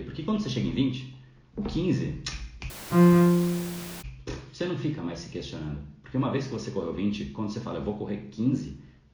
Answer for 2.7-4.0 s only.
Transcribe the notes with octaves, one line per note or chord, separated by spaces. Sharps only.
F3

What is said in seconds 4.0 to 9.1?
você não fica mais se questionando. Porque uma vez que você correu 20, quando você fala eu vou correr 15,